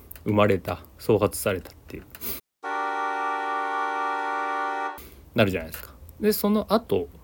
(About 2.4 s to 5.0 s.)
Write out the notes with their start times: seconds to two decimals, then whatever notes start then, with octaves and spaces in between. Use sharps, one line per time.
2.64 D4 F#4 G4 A#4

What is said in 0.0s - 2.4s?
生まれた創発されたっていう